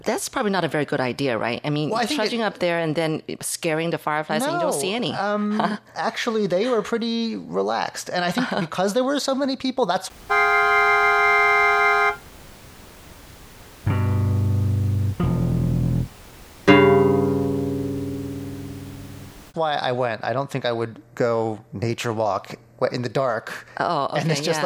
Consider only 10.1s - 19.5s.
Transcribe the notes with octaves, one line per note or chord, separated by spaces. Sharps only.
G#4 F5 G5 C6
G2 B2
E1 F3
G2 C#3 F5